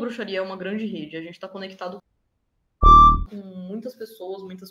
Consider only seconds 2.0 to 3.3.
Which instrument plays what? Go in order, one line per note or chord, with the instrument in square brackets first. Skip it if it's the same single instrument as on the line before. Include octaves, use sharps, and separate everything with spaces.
[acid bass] D#1 [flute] D6